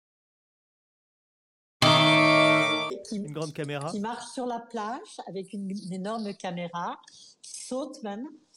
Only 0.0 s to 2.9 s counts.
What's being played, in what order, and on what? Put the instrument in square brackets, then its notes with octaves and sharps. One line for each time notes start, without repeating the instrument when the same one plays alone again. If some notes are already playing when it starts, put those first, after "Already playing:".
[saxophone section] A2 C#5 E5 [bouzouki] D#3 [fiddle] D#4 D6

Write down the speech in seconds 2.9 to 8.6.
une grande caméra. Qui marche sur la plage avec une, une énorme caméra, qui saute même.